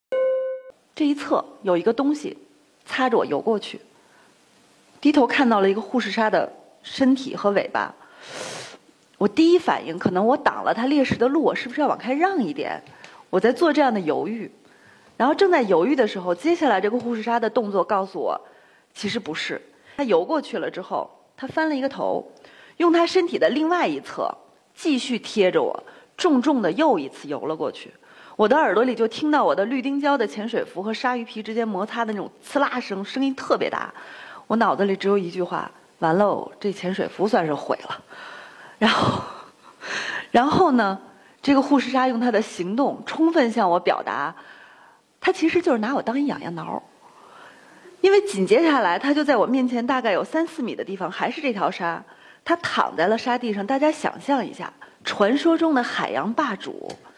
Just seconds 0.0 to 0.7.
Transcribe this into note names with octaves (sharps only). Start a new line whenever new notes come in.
C5